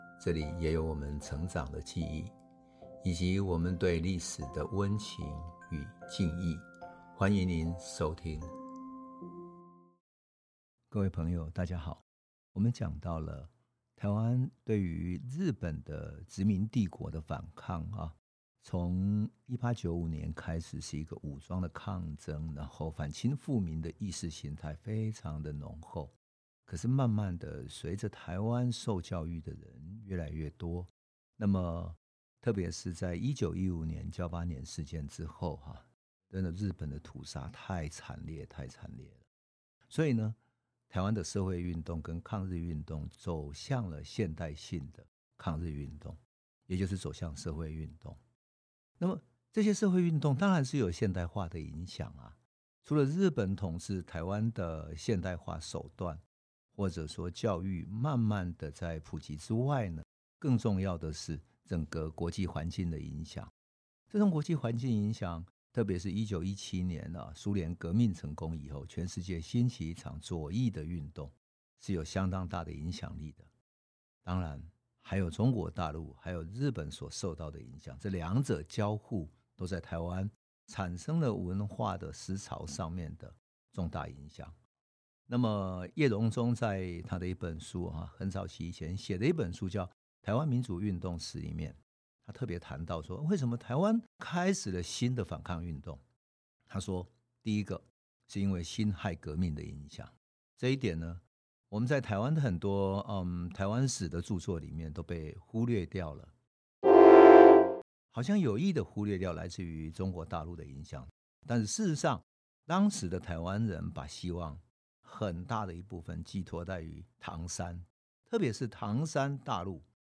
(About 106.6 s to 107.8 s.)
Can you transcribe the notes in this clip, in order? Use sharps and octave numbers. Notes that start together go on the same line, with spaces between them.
F#2 E4 F4 G4 A4 C5